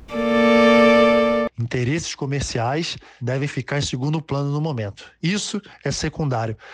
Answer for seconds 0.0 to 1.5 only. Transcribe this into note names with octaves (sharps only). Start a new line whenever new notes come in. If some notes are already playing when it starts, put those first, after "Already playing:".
A#3 A4 D5